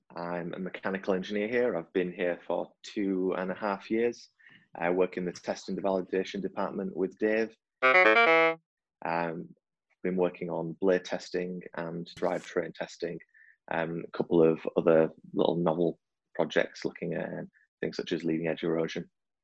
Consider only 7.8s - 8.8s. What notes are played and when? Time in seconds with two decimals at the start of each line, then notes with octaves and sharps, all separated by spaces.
7.83 C3
7.94 F#3
8.05 A2
8.15 A#3
8.26 E3